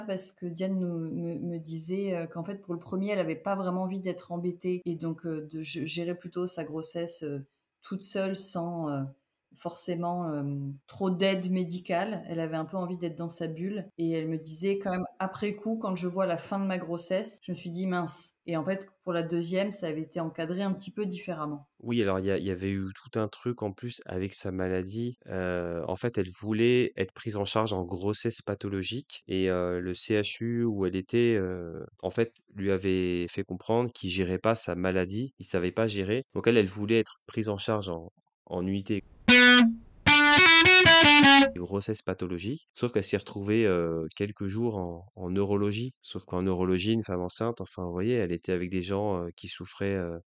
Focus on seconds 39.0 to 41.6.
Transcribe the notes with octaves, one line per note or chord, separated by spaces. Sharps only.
B3
D4
F#4
E4
F#4
E4
D4
C#4